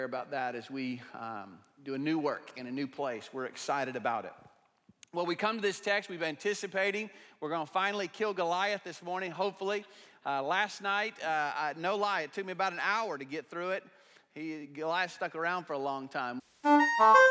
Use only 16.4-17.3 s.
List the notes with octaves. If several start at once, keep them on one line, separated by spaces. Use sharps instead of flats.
D4
A#5
A3
C5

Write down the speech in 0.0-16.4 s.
about that as we um, do a new work in a new place. We're excited about it. Well, we come to this text, we've been anticipating. We're going to finally kill Goliath this morning, hopefully. Uh, last night, uh, I, no lie, it took me about an hour to get through it. He, Goliath stuck around for a long time.